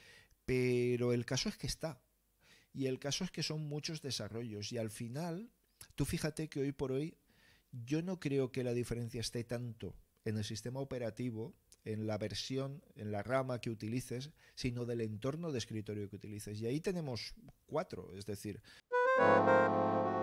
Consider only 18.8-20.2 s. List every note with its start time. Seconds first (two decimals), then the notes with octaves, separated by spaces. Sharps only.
18.93 B4
19.05 C5
19.17 G#2 F3 A3 C4 B4 C#5
19.46 A#4 C5
20.04 F#4